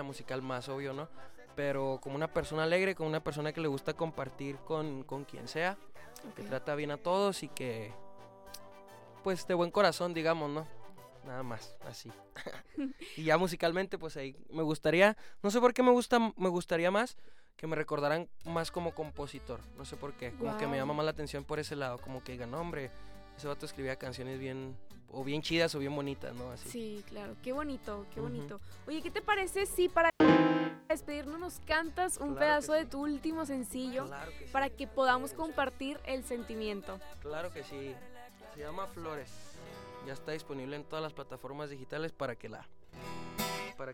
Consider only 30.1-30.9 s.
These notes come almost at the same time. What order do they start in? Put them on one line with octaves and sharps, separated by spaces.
D#3 C4 E3